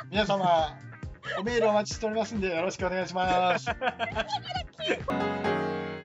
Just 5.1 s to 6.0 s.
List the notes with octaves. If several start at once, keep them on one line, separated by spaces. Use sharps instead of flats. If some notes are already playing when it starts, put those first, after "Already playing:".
Already playing: F#2 C#3 G#3 B3
G#4
F#2 D#3 F#3 A#3 G#4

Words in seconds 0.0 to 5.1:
皆様、おメールお待ちしておりますんで、よろしくお願いします。